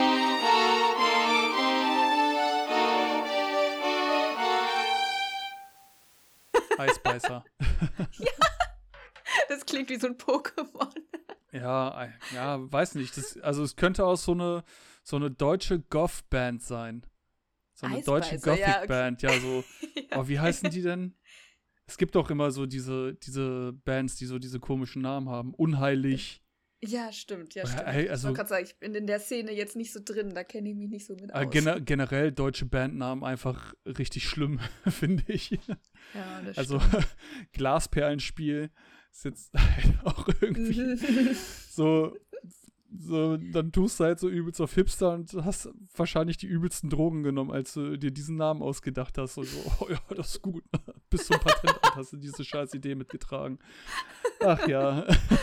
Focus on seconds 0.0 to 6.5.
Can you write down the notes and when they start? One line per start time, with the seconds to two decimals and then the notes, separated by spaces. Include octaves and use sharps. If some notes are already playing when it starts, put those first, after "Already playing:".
Already playing: C4 D#4 G4
0.13 A#5
0.41 A#3 F#4 A4
0.98 A#3 D#4 A4 C6
1.26 D6
1.55 C4 D#4 G4 C6
1.82 A5
2.11 D4 A4
2.39 F#5
2.68 A#3 D#4 F#4 A4 D#5
2.96 D5
3.24 D4 G4 D5
3.52 D5
3.80 D4 F#4 A4 D5
4.09 D#5
4.37 A#3 F#4 A4 F#5
4.65 G5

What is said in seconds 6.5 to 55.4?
Eisbeißer. Das klingt wie so ein Pokémon. ja, ja, weiß nicht. Das, also es könnte auch so eine, so eine deutsche Goth-Band sein. So eine deutsche Eisbeißer, ja, Gothic-Band, ja, so. Oh, wie heißen die denn? Es gibt doch immer so diese, diese Bands, die so diese komischen Namen haben. Unheilig. Ja, stimmt, ja, Ja, stimmt. ich also- wollte gerade sagen, ich bin in der Szene jetzt nicht so drin, da kenne ich mich nicht so mit aus. Äh, gener generell deutsche Bandnamen einfach richtig schlimm, finde ich. ja, das Also Glasperlenspiel ist jetzt halt auch irgendwie so, so, dann tust du halt so übelst auf Hipster und hast wahrscheinlich die übelsten Drogen genommen, als du dir diesen Namen ausgedacht hast. Und so, oh ja, das ist gut. Bis zum Patentamt hast du diese scheiß Idee mitgetragen. Ach ja.